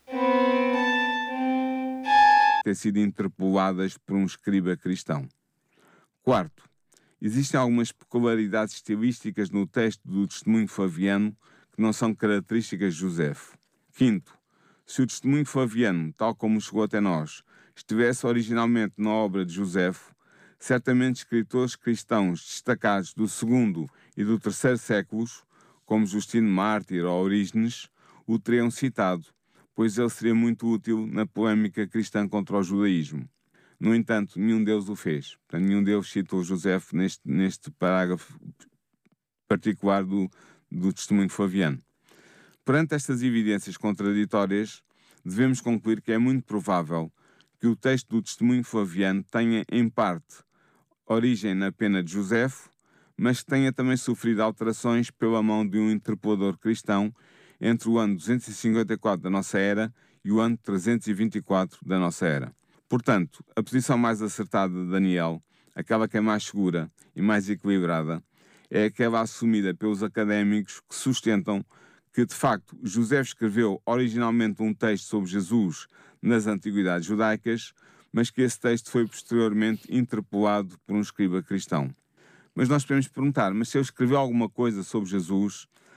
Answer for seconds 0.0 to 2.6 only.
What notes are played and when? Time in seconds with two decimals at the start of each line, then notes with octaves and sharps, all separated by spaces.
0.10 B3 C4
0.75 A5
1.27 C4
2.06 G#5 A5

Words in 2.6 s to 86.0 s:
ter sido interpoladas por um escriba cristão. Quarto, existem algumas peculiaridades estilísticas no texto do testemunho Flaviano que não são características de Josefo. Quinto, se o testemunho Flaviano, tal como chegou até nós, estivesse originalmente na obra de Josefo, certamente escritores cristãos destacados do segundo e do terceiro séculos como Justino Mártir ou Orígenes, o teriam citado, pois ele seria muito útil na polémica cristã contra o judaísmo. No entanto, nenhum deles o fez. Portanto, nenhum deles citou José neste, neste parágrafo particular do, do testemunho Flaviano. Perante estas evidências contraditórias, devemos concluir que é muito provável que o texto do testemunho Flaviano tenha, em parte, origem na pena de Josefo mas que tenha também sofrido alterações pela mão de um interpelador cristão entre o ano 254 da nossa era e o ano 324 da nossa era. Portanto, a posição mais acertada de Daniel, aquela que é mais segura e mais equilibrada, é aquela assumida pelos académicos que sustentam que, de facto, José escreveu originalmente um texto sobre Jesus nas antiguidades judaicas, mas que esse texto foi posteriormente interpolado por um escriba cristão. Mas nós podemos perguntar: mas se eu escrever alguma coisa sobre Jesus,